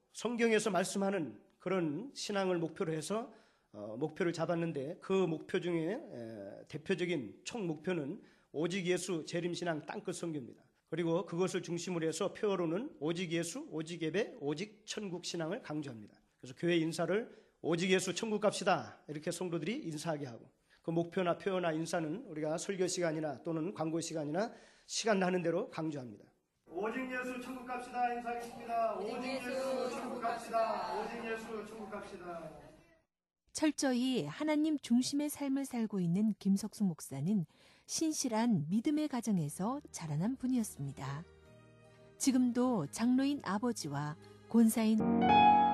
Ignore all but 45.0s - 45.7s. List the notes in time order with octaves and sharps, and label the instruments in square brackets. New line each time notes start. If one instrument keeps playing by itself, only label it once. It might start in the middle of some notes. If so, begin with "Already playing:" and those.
Already playing: [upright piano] F#2 D#3 A#3
F#5
G#5